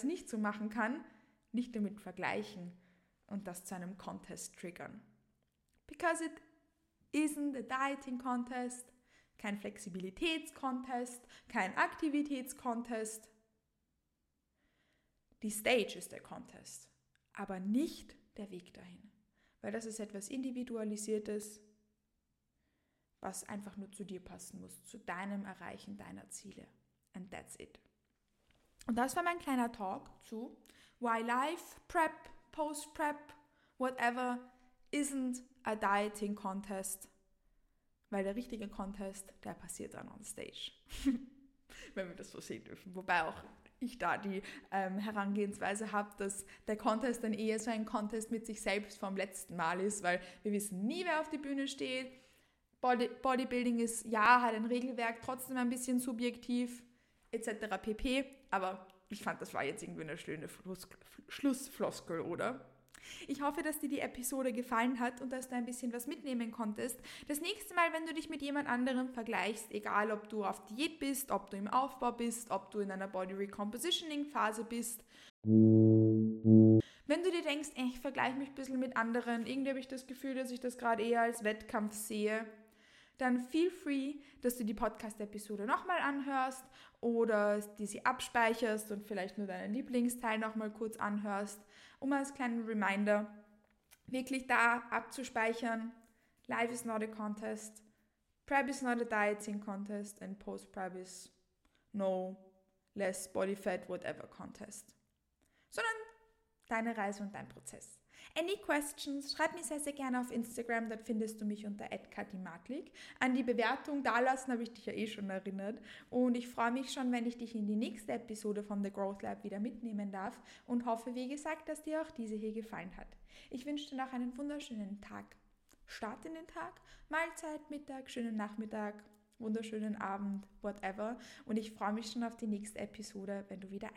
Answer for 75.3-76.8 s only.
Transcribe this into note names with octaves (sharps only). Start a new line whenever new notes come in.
A2
A2